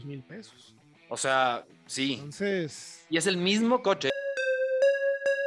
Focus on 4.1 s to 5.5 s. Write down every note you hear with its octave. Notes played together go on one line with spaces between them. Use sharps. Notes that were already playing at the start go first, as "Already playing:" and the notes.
Already playing: C#5
C5
C#5
C#5